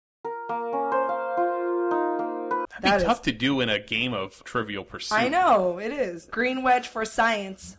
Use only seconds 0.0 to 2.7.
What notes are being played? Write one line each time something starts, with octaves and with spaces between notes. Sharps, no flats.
A#4
A#3
C#4
C5
F5
F4
D#4
A#3
B4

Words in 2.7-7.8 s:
That'd That be is- tough to do in a game of Trivial Pursuit. I know, it is. Green wedge for science.